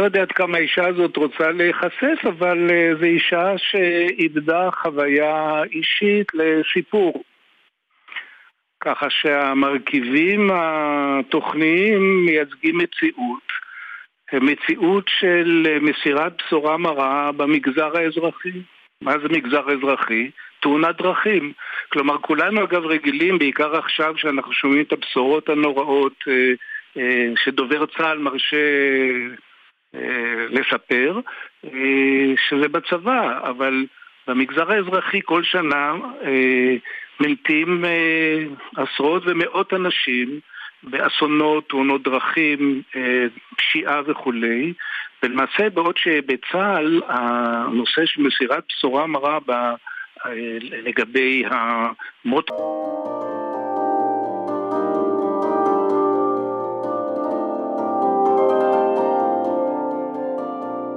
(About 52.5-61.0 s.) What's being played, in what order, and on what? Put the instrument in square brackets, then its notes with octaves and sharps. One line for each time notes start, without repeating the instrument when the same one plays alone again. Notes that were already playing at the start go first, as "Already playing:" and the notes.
Already playing: [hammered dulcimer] A#3 C5 D#5
D#3
A#3 D4
A#2 A#4 D5
A4 C5
A3 D4
A#2 G4 A#4
A3 D4 D#4 G4
A#2
G3 A#3 D4
A#2 D4 F4
G3 A#3 D4 D#4
A2
G3 D4
A2 D#4 G4
G3 D4 F4 A4
A#2 D4 F4
F3 A#3
A#2
F3 A#3
A2 D4 F4
A3 C4
D4
D#4
A2 D4 F4
A3 C4
A2 G4 A#4
G3 C4
A2 A4 C5
C5 D#5
G3 C4 D#5 G5
F5 A5
A2 F5 A5
F3 A#3 D4 G5 A#5
A2
F3 A#3 D4
D3
F3 A#3 D4
D3 F5 A5
F3 A#3 D4 D5 F5
A#2 D5 F5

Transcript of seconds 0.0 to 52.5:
יודע עד כמה האישה הזאת רוצה להיחשף, אבל uh, זו אישה שאיבדה חוויה אישית לסיפור. ככה שהמרכיבים התוכניים מייצגים מציאות. מציאות של מסירת בשורה מרה במגזר האזרחי. מה זה מגזר אזרחי? תאונת דרכים. כלומר, כולנו אגב רגילים, בעיקר עכשיו שאנחנו שומעים את הבשורות הנוראות אה, אה, שדובר צה"ל מרשה אה, לספר, שזה בצבא, אבל במגזר האזרחי כל שנה מתים עשרות ומאות אנשים באסונות, תאונות דרכים, פשיעה וכולי, ולמעשה בעוד שבצה"ל הנושא של מסירת בשורה מרה לגבי המות